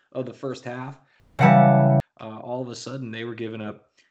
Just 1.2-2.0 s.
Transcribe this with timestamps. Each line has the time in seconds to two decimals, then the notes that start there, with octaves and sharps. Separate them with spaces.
1.39 C#3 E3 G3 F#5 A5